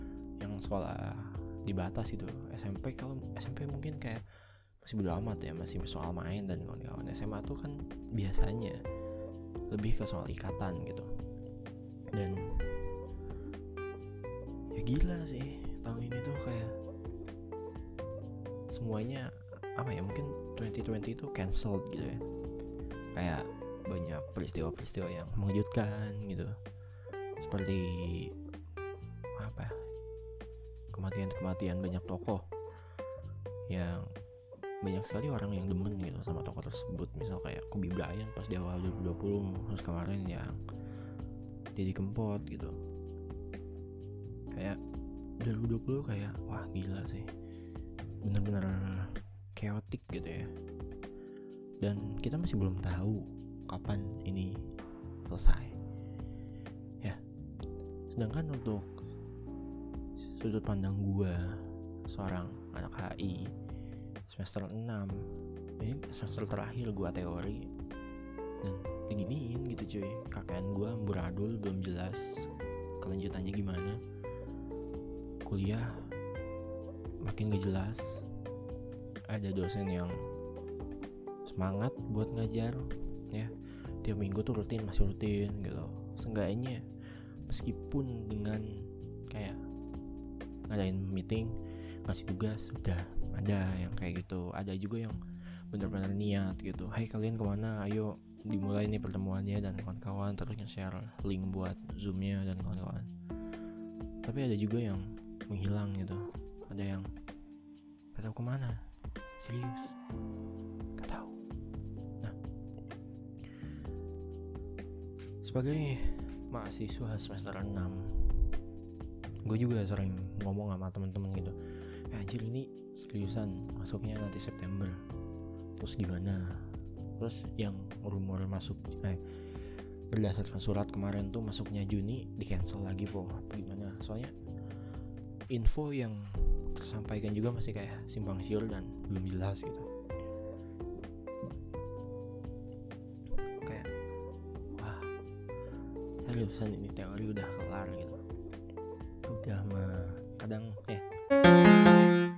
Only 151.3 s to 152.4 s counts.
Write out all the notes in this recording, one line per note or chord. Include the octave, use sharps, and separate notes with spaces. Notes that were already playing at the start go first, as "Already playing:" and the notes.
Already playing: C#4
F3
G#3
F3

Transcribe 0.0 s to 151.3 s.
yang sekolah dibatas gitu. SMP kalau SMP mungkin kayak masih bodo amat ya masih soal main dan kawan-kawan. SMA tuh kan biasanya lebih ke soal ikatan gitu. Dan ya gila sih tahun ini tuh kayak semuanya apa ya mungkin 2020 itu cancelled gitu ya. Kayak banyak peristiwa-peristiwa yang mengejutkan gitu. Seperti kematian-kematian banyak tokoh yang banyak sekali orang yang demen gitu sama tokoh tersebut. Misal kayak Kobe Bryant pas di awal 2020 terus kemarin yang jadi Kempot gitu. Kayak 2020 kayak wah gila sih. Bener-bener chaotic gitu ya. Dan kita masih belum tahu kapan ini selesai. Ya sedangkan untuk sudut pandang gua seorang anak HI semester 6 ini semester terakhir gua teori dan diginiin gitu cuy. Kakek gua amburadul belum jelas kelanjutannya gimana. Kuliah makin gak jelas. Ada dosen yang semangat buat ngajar ya. Tiap minggu tuh rutin masih rutin gitu. Seenggaknya meskipun dengan kayak ngadain meeting ngasih tugas sudah ada yang kayak gitu. Ada juga yang benar-benar niat gitu. Hai kalian ke mana? Ayo dimulai nih pertemuannya dan kawan-kawan terus nge-share link buat zoomnya dan kawan-kawan. Tapi ada juga yang menghilang gitu. Ada yang gak tahu ke mana. Serius? Gak tahu nah sebagai mahasiswa semester 6 gue juga sering ngomong sama temen-temen gitu. Eh, anjir ini seriusan masuknya nanti September. Terus gimana? Terus yang rumor masuk eh berdasarkan surat kemarin tuh masuknya Juni di cancel lagi po gimana? Soalnya info yang tersampaikan juga masih kayak simpang siur dan belum jelas gitu. Kayak wah seriusan ini teori udah kelar gitu. Udah mah